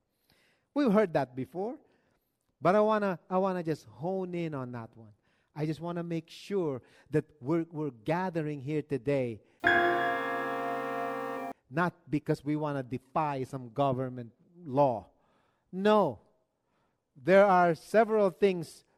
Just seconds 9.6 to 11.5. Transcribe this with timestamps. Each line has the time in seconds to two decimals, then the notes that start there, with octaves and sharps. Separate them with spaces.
9.64 C#3 A#3 C4 F4 G#6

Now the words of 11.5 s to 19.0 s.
not because we want to defy some government law. No. There are several things